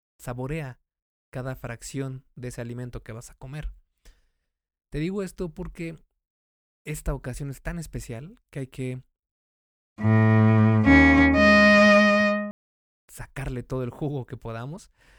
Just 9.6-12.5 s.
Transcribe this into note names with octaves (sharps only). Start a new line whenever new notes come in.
A2
D#2 C#4
G#3 D#5